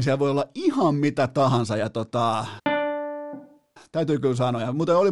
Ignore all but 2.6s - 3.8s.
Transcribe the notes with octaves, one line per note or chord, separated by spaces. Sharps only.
D4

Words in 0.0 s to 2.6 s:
niin siellä voi olla ihan mitä tahansa, ja tota,